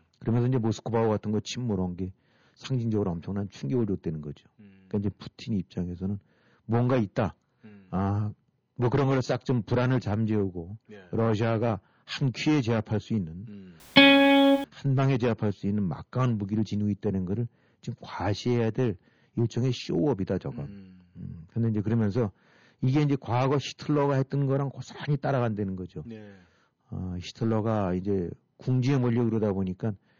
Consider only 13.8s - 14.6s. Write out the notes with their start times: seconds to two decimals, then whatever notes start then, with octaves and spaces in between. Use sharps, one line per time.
13.97 C#4